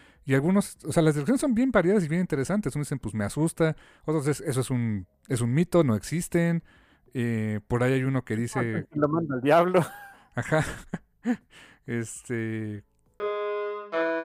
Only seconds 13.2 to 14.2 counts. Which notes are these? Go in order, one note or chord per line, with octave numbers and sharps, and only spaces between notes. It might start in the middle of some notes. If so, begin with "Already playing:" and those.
Already playing: G#3
E3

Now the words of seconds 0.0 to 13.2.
Y algunos, o sea, las descripciones son bien variadas y bien interesantes. Unos dicen, pues, me asusta. Otros, es, eso es un, es un mito, no existen. Eh, por ahí hay uno que dice, Lo manda al diablo. ajá, este,